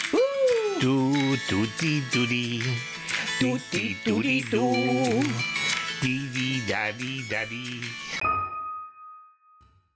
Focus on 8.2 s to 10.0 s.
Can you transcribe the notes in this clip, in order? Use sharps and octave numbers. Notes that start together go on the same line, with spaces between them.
D#6 D#7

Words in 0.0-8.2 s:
Uh! Du, du, di, du, di. Du, di, du, di, du. Di, di, da, di, da, di.